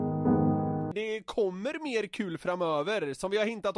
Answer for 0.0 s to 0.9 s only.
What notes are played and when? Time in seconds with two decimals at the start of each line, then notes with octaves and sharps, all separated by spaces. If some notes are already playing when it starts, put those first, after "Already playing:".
Already playing: G#2 D#3 G#3 B3
0.25 G#2 D#3 G#3 B3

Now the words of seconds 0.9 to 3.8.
det kommer mer kul framöver som vi har hintat